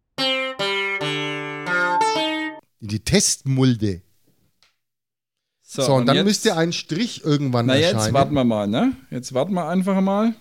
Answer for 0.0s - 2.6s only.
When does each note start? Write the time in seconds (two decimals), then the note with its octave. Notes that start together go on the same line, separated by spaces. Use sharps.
0.18 C4
0.59 G3
1.01 D3
1.66 F3
2.01 A4
2.15 D#4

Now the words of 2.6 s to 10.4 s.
in die Testmulde. So, und, dann jetzt, müsste ein Strich irgendwann Na, erscheinen. jetzt warten wir mal, ne? Jetzt warten wir einfach mal.